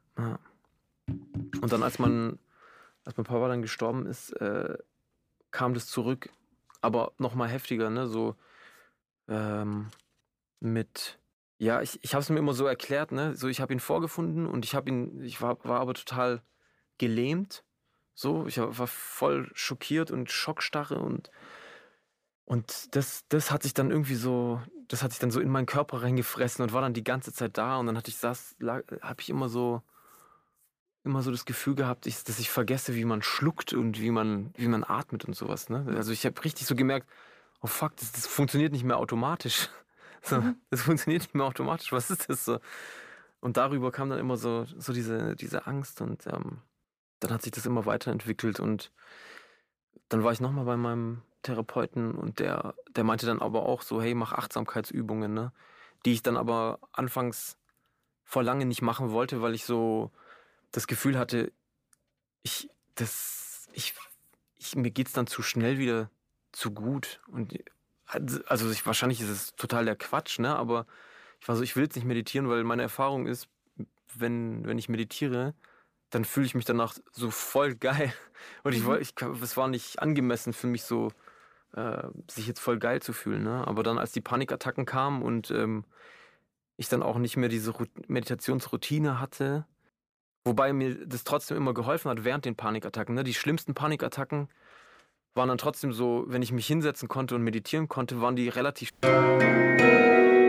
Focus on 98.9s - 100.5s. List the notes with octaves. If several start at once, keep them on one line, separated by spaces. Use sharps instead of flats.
C3 D#4 F#4 C6
G#3 A#3 F4 G6 A#6 C#7
B3 E4 A#4 D#7
F#4 E5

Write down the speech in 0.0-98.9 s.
ja. Und dann, als man, als mein Papa dann gestorben ist, äh, kam das zurück, aber noch mal heftiger, ne? So ähm, mit, ja, ich, ich habe es mir immer so erklärt, ne? So, ich habe ihn vorgefunden und ich habe ihn, ich war, war aber total gelähmt. So, ich war voll schockiert und schockstarre und und das, das hat sich dann irgendwie so, das hat sich dann so in meinen Körper reingefressen und war dann die ganze Zeit da. Und dann hatte ich das, habe ich immer so, immer so das Gefühl gehabt, ich, dass ich vergesse, wie man schluckt und wie man, wie man atmet und sowas. Ne? Also ich habe richtig so gemerkt, oh fuck, das, das funktioniert nicht mehr automatisch. So, mhm. Das funktioniert nicht mehr automatisch. Was ist das so? Und darüber kam dann immer so, so diese, diese Angst und ähm, dann hat sich das immer weiterentwickelt und dann war ich nochmal bei meinem Therapeuten und der, der meinte dann aber auch so, hey, mach Achtsamkeitsübungen, ne? Die ich dann aber anfangs vor lange nicht machen wollte, weil ich so das Gefühl hatte, ich, das, ich, ich, mir geht's dann zu schnell wieder zu gut. Und also ich, wahrscheinlich ist es total der Quatsch, ne? Aber ich war so, ich will jetzt nicht meditieren, weil meine Erfahrung ist, wenn, wenn ich meditiere, dann fühle ich mich danach so voll geil. Und ich mhm. wollte, ich, es war nicht angemessen für mich so, äh, sich jetzt voll geil zu fühlen. Ne? Aber dann, als die Panikattacken kamen und ähm, ich dann auch nicht mehr diese Meditationsroutine hatte, wobei mir das trotzdem immer geholfen hat während den Panikattacken. Ne? Die schlimmsten Panikattacken waren dann trotzdem so, wenn ich mich hinsetzen konnte und meditieren konnte, waren die relativ